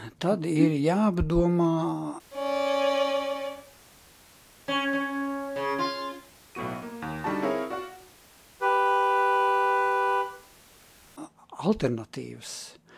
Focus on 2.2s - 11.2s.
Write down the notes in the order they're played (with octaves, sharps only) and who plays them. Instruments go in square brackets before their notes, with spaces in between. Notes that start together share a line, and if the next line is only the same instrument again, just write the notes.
[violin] C#4 D5
[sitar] C#4
C#4
C#3
F4
[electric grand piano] B1 A2 B3 F#4 D#7
A#3
D#2
D3 G3 D#4 F#4 A5
C4 E4 G#4 A#4 C#5 F5
F#4 D5 F5 F#5
[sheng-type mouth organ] G4 B4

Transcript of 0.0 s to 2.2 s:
tad ir jāpadomā